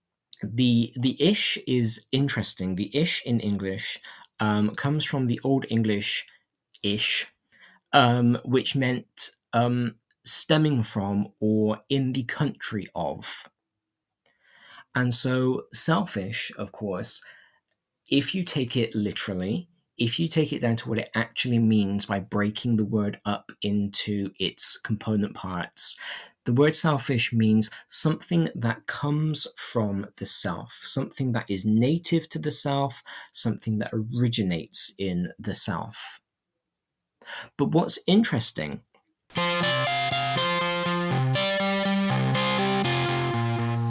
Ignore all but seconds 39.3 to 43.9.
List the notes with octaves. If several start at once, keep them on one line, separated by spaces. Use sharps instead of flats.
F3 C5
C3 D5
C3 F5
C3 F5
F3 C5
F3
F3
C3
G3 D5
G3
G3
C3
G3 C5
C3 G4
C3 F4
C3
A#2
A#2